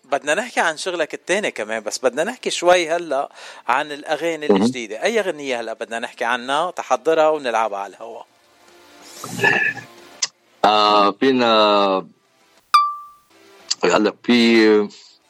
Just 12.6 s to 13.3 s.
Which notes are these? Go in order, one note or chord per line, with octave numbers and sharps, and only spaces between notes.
D6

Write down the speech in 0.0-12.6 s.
بدنا نحكي عن شغلك الثاني كمان بس بدنا نحكي شوي هلا عن الأغاني الجديدة. أي أغنية هلا بدنا نحكي عنها؟ تحضرها ونلعبها على الهواء. آه فينا